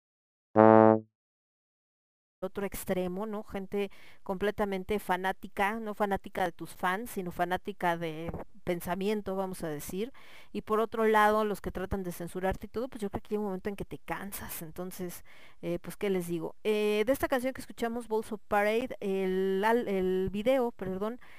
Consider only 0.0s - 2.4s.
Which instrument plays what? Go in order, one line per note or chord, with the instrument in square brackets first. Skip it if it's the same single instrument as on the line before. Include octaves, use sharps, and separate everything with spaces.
[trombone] A2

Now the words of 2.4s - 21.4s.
otro extremo, ¿no? Gente completamente fanática, no fanática de tus fans, sino fanática de pensamiento, vamos a decir. Y por otro lado, los que tratan de censurarte y todo, pues yo creo que hay un momento en que te cansas. Entonces, eh, pues, ¿qué les digo? Eh, de esta canción que escuchamos, Balls of Parade, el, el video, perdón,